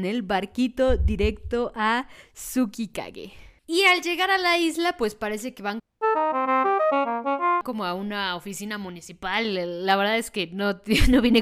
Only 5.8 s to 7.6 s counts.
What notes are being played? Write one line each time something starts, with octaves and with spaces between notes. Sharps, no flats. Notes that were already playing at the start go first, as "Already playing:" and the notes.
A4
D#4
C4
C4
G4
D#5
C#4
A#3
C#4
F4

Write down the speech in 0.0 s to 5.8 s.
el barquito directo a Tsukikage. Y al llegar a la isla, pues parece que van